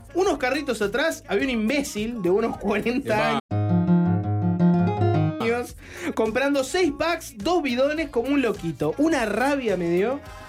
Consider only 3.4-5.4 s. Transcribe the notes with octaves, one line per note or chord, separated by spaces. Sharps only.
G#2 D#4
F3
F3
G#2
G#2
F3
F3 D#4
G#2 F4
G#4
G#2 F4
D#3 D#4